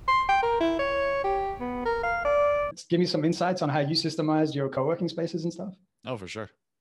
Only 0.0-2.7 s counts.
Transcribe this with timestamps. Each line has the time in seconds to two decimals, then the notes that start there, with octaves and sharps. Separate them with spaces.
0.08 C6
0.29 G5
0.43 A#4
0.61 E4
0.79 C#5
1.24 G4
1.60 B3
1.85 A#4
2.03 F5
2.25 D5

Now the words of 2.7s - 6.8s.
give me some insights on how you systemized your co-working spaces and stuff. Oh, for sure.